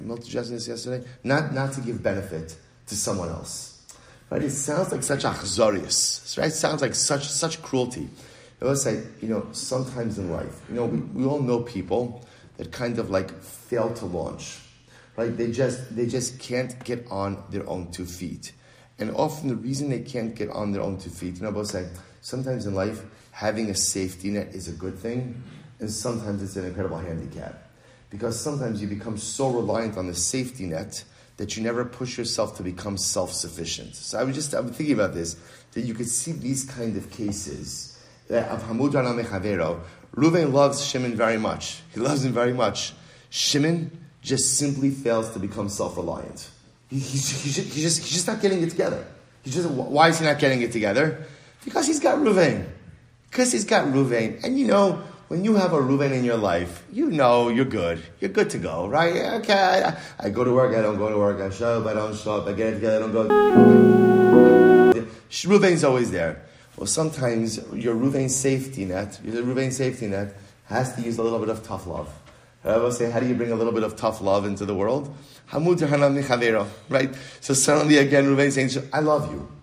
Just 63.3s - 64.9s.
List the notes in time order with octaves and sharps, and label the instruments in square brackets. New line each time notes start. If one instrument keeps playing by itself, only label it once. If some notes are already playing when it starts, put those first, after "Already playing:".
Already playing: [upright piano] G#3 B3 [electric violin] G#4
[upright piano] A#2 F3 G#3 B3 F4 [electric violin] F#4
[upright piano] F3 B3 D#4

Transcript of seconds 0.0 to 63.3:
Milt asked this yesterday, not, not to give benefit to someone else, right? It sounds like such achzarius, right? It sounds like such, such cruelty. I will say, you know, sometimes in life, you know, we, we all know people that kind of like fail to launch right? They just they just can't get on their own two feet, and often the reason they can't get on their own two feet, you know, both say sometimes in life having a safety net is a good thing, and sometimes it's an incredible handicap, because sometimes you become so reliant on the safety net that you never push yourself to become self-sufficient. So I was just I was thinking about this that you could see these kind of cases that of Hamud Mechavero. Ruven loves Shimon very much. He loves him very much. Shimon just simply fails to become self-reliant. He, he's, he's, he's, just, he's just not getting it together. He's just, why is he not getting it together? Because he's got Ruvain. Because he's got Ruvain. And you know, when you have a Ruvain in your life, you know you're good. You're good to go, right? Okay, I, I go to work, I don't go to work, I show up, I don't show up, I get it together, I don't go.